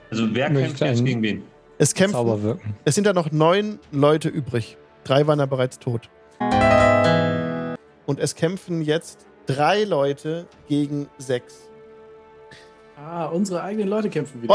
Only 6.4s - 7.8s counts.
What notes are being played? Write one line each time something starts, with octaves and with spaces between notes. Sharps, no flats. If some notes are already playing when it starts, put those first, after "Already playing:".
Already playing: B2 G#3 B3
G#2 G5
E5
D#5
G#2 E5
E3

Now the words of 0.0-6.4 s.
Also wer kämpft jetzt gegen wen? Es kämpfen. Es sind ja noch neun Leute übrig. Drei waren ja bereits tot.